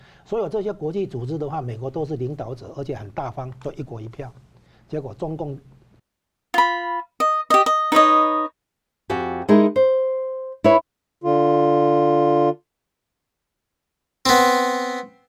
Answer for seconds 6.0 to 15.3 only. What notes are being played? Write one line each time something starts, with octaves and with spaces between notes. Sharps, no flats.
F4 B5
D#5
G4 D#5
D#5
D#4 B4 C#5 D#5
F2 F#4 G4 G#5
G#3 D#4 E4 G#4 A#4
C5
E4 B4 C#5
D3 F4
B3 C4